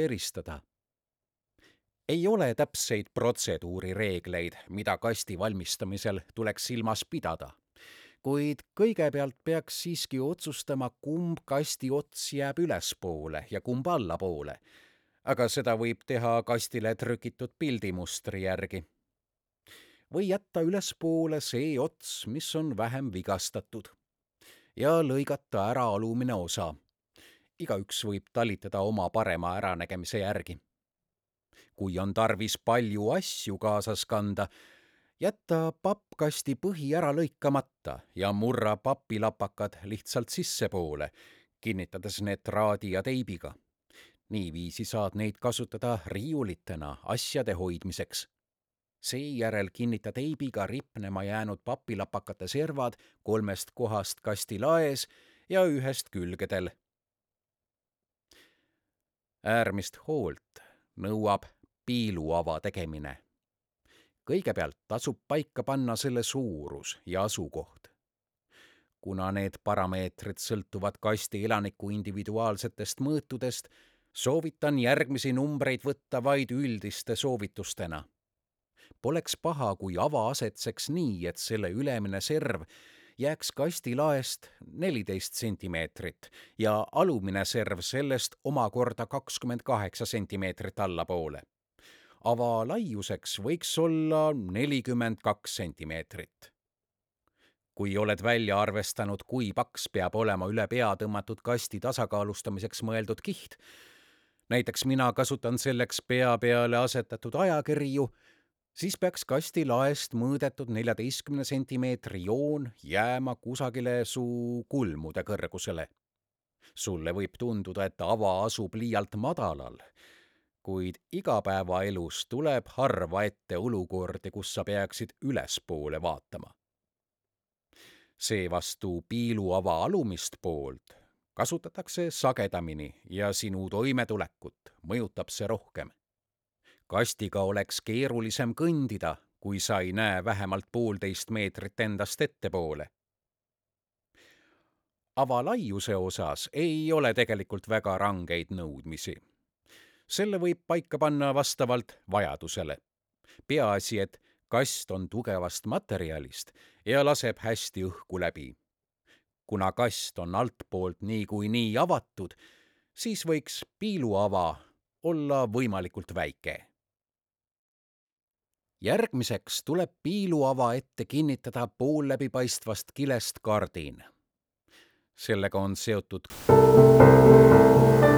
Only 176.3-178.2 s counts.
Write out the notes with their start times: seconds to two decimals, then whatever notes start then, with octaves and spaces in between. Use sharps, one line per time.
176.49 C2 A4
176.74 C3 A3
177.00 C2 C5
177.26 C3 A3
177.51 C2
177.76 C3 A3
178.02 D4 D5